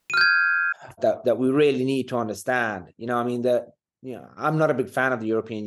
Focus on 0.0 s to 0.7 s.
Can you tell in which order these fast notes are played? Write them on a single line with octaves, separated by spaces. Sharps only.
D#7 F6 G6 G#6